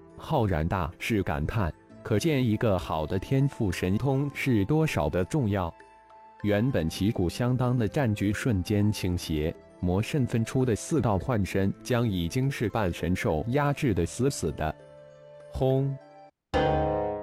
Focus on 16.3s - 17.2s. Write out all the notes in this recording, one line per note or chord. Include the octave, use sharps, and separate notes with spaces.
D2 G#2 D#3 C#4 B4 C5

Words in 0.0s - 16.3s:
浩然大是感叹，可见一个好的天赋神通是多少的重要。原本旗鼓相当的战局瞬间倾斜。魔圣分出的四道幻身，将已经是半神兽压制的死死的。轰！